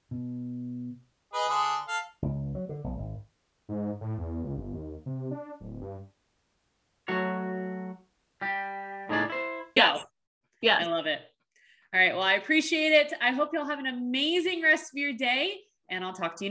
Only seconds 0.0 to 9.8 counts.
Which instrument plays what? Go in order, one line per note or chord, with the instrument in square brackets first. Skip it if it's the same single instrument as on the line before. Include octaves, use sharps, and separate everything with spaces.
[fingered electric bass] B2
[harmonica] G#4 B4 D#5
D3 G#4 D#6
A4 F5
[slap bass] C#2
F#3
D3
B1
G#1
[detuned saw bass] G#2
A2
E2
C#2
G1
D#2
C3
D4
D1
G2
[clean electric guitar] F#3 A3 F#4 C#5
G3 G4
A2 D#4 G#4 D5
E4 C5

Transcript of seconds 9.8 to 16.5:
Yes. Yeah. I love it. All right. Well, I appreciate it. I hope you'll have an amazing rest of your day and I'll talk to you